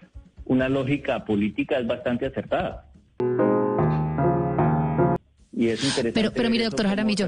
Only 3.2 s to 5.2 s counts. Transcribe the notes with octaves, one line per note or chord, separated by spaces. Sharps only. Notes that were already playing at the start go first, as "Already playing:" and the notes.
Already playing: B2 G#3
G#3 C4 D#4
D#2
C#3
F3
D#2
C#3 F3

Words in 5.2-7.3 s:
Y es interesante. Pero- pero mire, doctor Jaramillo.